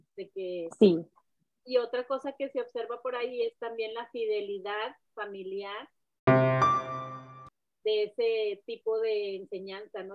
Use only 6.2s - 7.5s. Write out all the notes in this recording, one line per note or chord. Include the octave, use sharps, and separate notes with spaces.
C3
D6